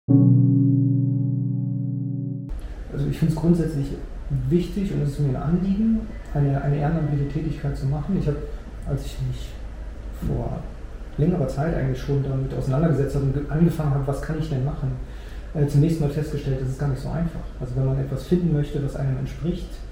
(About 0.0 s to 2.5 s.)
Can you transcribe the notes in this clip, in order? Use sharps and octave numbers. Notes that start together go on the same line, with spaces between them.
B2 D3 F#3 C#4